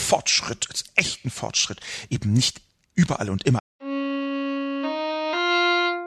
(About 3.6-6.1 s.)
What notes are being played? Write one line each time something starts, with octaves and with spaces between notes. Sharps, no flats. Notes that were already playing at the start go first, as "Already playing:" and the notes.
C#4
D#4
F4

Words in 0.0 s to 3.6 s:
Fortschritt, als echten Fortschritt, eben nicht überall und immer